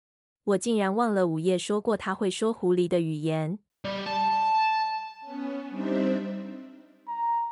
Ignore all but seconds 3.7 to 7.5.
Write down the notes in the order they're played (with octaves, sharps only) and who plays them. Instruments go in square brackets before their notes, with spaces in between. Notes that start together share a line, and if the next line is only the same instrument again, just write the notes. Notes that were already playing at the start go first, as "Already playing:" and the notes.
[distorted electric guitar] G3
A5
[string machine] B3 C#4
G3 C4 D4 D#4 C5 E5
[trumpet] A#5